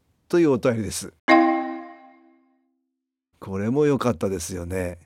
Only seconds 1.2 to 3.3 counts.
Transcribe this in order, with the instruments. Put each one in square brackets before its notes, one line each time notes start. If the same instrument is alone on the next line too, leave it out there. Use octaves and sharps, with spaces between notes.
[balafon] C4 E4 D#5 F5 G5 C6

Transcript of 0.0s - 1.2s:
というお便りです。